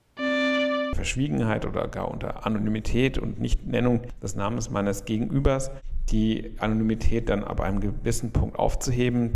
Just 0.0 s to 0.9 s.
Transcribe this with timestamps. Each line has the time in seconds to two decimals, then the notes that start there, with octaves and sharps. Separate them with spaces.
0.19 C4 D5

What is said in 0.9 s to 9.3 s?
Verschwiegenheit oder gar unter Anonymität und Nichtnennung des Namens meines Gegenübers, die Anonymität dann ab einem gewissen Punkt aufzuheben,